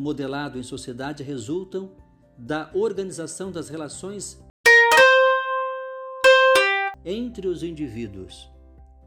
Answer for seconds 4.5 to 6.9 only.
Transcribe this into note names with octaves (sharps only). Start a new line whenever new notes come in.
A#4
D#5
C5
C5
G4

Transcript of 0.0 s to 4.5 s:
modelado em sociedade resultam da organização das relações